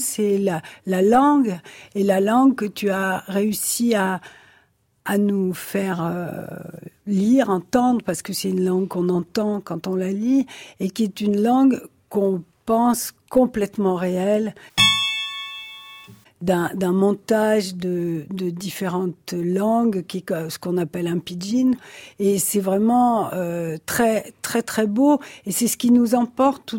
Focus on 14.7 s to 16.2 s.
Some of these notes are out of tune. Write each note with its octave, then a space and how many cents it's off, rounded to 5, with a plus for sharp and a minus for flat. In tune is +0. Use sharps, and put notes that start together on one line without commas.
A5 +0 C#6 +0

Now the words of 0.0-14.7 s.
c'est la, la langue et la langue que tu as réussi à, à nous faire euh, lire, entendre, parce que c'est une langue qu'on entend quand on la lit, et qui est une langue qu'on pense complètement réel